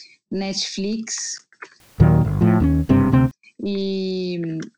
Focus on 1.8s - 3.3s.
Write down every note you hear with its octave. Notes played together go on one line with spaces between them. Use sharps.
D#2 A#2 D#3 F#3
G1
A2 F3
D#2 B3 C#4
F#1 G2 C3 C4
D2 C3 C4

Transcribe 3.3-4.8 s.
e